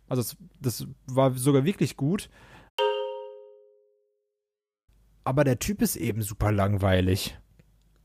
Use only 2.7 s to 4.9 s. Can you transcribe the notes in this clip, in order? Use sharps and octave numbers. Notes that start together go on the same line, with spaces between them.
G#4 C5 A#5 G7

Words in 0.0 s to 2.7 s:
Also, das, das war sogar wirklich gut.